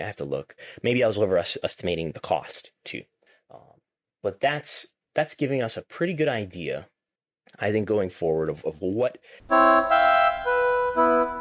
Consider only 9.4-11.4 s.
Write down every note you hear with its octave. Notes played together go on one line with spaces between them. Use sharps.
C4 E4 C#5
E5 F5 G5 E6
B4
B3 E4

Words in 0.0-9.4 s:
I have to look. Maybe I was overestimating the cost too. Um, but that's that's giving us a pretty good idea, I think, going forward of, of what